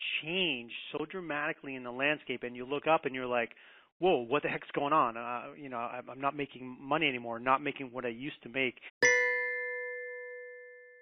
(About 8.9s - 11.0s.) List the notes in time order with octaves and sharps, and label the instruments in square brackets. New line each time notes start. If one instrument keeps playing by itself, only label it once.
[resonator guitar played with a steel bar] B4 [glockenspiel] A6 C7